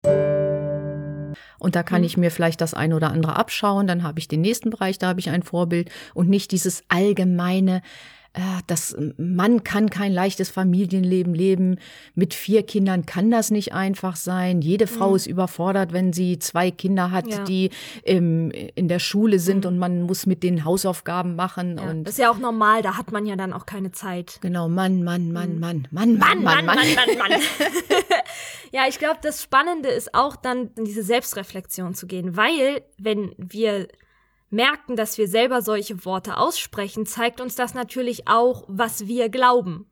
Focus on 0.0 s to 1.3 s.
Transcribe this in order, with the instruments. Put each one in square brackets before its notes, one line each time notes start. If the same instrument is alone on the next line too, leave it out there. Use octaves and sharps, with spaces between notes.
[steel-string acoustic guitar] D#2 D3 G3 D5